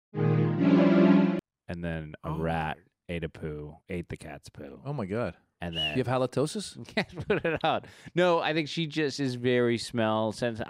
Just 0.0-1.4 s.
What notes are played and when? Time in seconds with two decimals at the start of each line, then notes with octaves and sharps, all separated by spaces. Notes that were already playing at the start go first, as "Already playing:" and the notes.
0.12 A#2 D#3 G#3
0.55 F3 G3 C#4 D4 E4 F4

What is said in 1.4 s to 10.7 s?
and then a Oh. rat ate a poo, ate the cat's poo, Oh my god. and then You have halitosis? can't put it out. No, I think she just is very smell sensitive.